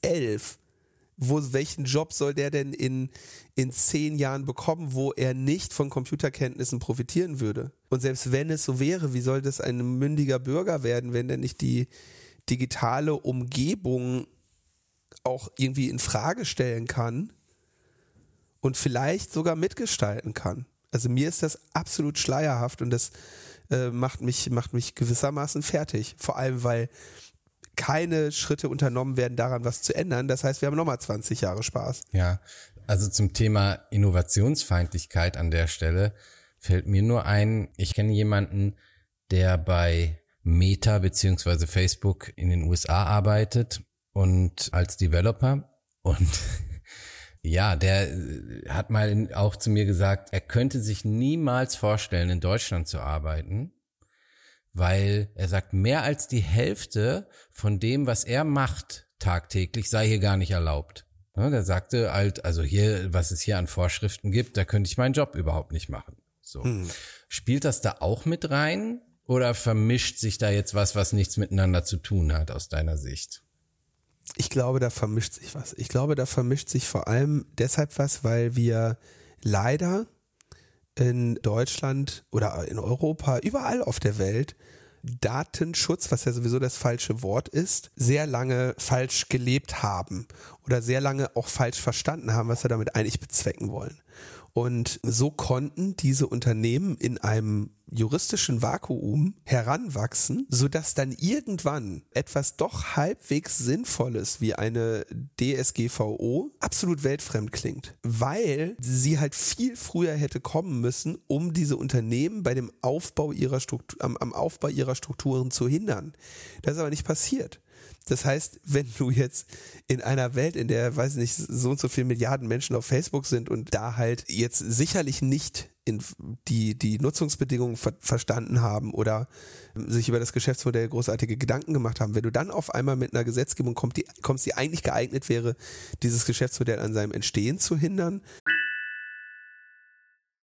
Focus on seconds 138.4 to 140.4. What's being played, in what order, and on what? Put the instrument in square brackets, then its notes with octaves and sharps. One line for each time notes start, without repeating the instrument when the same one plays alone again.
[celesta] F#6 G#6 A6 B6 E7 F#7